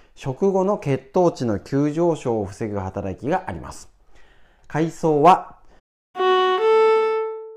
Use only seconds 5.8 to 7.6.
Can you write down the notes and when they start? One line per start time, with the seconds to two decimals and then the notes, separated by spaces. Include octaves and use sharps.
6.18 F#4
6.61 A4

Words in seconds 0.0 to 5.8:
食後の血糖値の急上昇を防ぐ働きがあります。海藻は